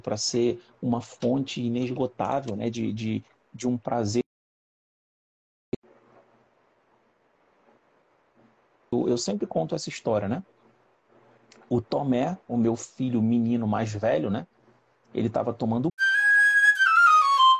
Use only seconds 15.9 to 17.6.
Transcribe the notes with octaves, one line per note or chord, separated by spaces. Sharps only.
G6
G#6
G6
E6
F6
D#6
C#6
C6